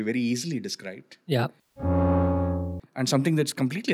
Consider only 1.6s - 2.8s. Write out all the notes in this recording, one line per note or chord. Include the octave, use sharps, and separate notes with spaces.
F2 C#4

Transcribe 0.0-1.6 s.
very easily described. Yeah.